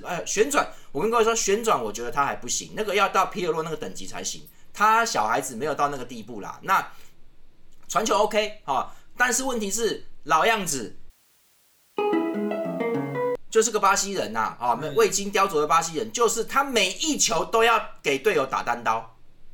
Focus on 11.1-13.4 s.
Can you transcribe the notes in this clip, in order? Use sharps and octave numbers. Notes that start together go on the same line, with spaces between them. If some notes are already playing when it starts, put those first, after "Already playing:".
G#4
E4
G#3
E5
F2
A#3
C#3
B4